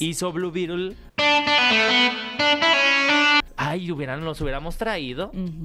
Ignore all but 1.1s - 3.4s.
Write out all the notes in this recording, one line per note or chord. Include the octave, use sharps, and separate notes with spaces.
D4
D4
B3
A3
B3
D4
E4
C#4
D4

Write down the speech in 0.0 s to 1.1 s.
Hizo Blue Beetle.